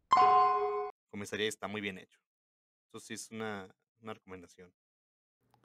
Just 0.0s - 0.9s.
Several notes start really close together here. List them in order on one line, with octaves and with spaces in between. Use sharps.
C6 F#5 G#4